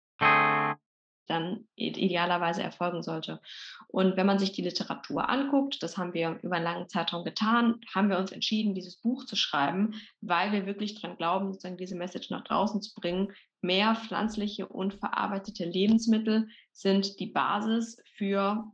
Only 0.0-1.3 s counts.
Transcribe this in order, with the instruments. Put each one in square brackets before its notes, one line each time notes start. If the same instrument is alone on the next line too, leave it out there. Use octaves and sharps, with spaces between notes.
[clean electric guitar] D3 A3 C4 G#4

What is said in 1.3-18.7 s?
dann idealerweise erfolgen sollte. Und wenn man sich die Literatur anguckt, das haben wir über einen langen Zeitraum getan, haben wir uns entschieden, dieses Buch zu schreiben, weil wir wirklich dran glauben, sozusagen diese Message nach draußen zu bringen. Mehr pflanzliche und verarbeitete Lebensmittel sind die Basis für